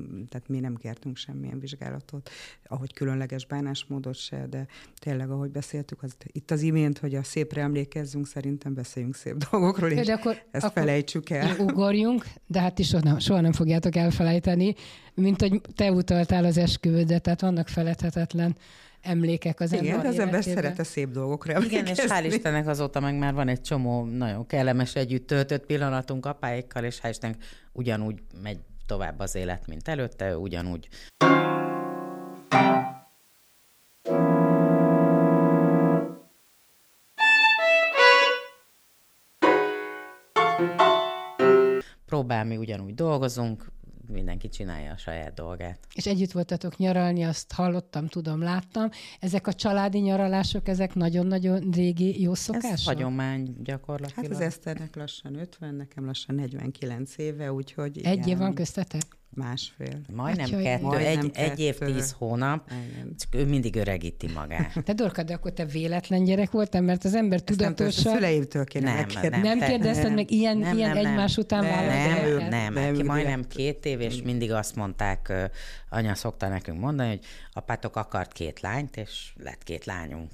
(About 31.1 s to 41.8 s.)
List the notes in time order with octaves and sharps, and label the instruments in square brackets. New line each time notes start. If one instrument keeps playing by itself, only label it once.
[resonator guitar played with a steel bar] D#3 F#3 C#4 F4 C5
F2 C3 G3 G5
[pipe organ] E3 F3 A#3 B3 C#4 E4
[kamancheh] A5
E5
B4 C#5
[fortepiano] D#4 F#4 G#4 B4 C#5 B5
A4 F5 C#6
F3
F#4 E5 F#5 A5 C6 C#6
C3 F#3